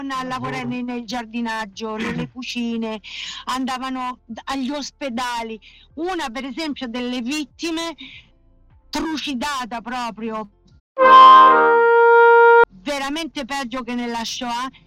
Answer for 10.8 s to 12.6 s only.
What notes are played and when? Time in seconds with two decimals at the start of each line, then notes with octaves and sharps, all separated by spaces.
10.99 A#3 D#4 G4 C5
11.51 A#4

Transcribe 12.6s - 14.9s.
veramente peggio che nella Shoah,